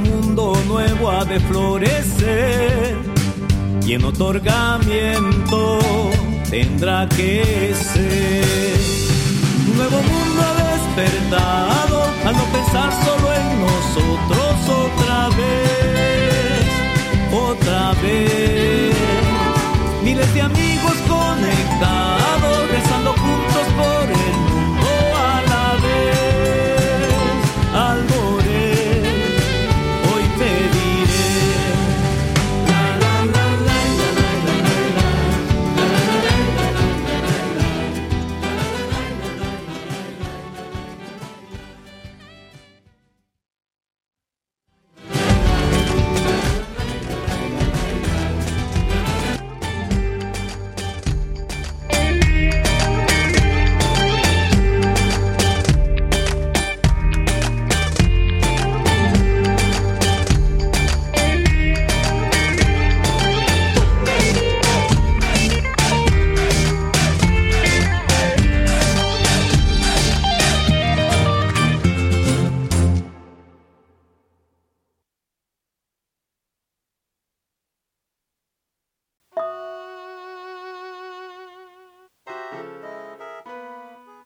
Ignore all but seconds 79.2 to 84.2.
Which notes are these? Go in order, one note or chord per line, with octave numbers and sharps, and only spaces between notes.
F#4 E5 D#6
F#4 G4 C5 E5 A#5
C#3 F3 A4
G#3 E4 D#5
G#4 A#4 E5
A#3 B3 B4 B5
G#4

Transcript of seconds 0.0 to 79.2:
mundo nuevo ha de florecer y en otorgamiento tendrá que ser. Un nuevo mundo despertado al no pensar solo en nosotros